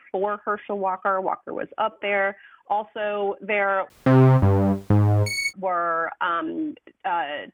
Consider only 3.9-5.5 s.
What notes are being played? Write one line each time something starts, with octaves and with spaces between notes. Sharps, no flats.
C3
G2
G#2
C#7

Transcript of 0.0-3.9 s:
for Herschel Walker. Walker was up there. Also, there